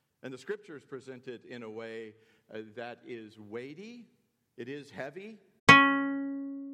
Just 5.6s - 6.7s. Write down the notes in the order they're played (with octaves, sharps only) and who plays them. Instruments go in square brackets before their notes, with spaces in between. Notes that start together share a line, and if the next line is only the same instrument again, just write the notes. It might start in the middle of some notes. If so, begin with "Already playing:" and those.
[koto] C#4